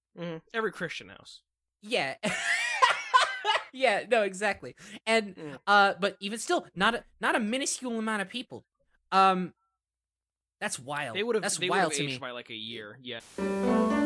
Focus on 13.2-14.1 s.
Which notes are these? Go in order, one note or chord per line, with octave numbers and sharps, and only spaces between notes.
G3
B3
A3
D4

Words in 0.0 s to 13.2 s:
Mhm. Every Christian house. Yeah. yeah, no, exactly. And Mm. uh but even still not a not a minuscule amount of people. Um that's wild. They would have. That's wild to me. by like a year. Yeah.